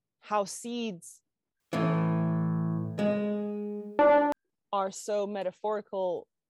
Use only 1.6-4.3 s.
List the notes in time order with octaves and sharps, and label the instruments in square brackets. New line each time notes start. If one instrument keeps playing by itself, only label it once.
[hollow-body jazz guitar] A2 E3
G#3
[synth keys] D4